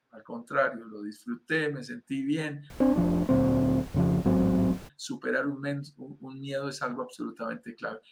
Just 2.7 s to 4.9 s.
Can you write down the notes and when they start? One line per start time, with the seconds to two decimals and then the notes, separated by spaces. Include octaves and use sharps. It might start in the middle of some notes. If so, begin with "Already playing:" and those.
2.80 C4 D4
2.96 F1 E2 F3 D4
3.29 D2 A#2 F#3 C4
3.94 F2 C#3 F3
4.25 A1 G#2 F#3 C4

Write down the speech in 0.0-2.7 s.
Al contrario, lo disfruté, me sentí bien.